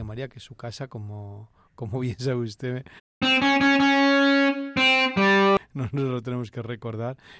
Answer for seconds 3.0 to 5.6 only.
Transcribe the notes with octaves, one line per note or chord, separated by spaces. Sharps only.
C4
C#4
C#4
C#4
C4
G3